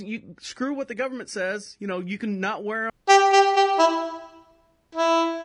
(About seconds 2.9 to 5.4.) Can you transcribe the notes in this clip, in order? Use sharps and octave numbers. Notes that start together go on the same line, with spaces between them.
G4
G4
G4
E4
E4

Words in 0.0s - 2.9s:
you screw what the government says. You know, you can not wear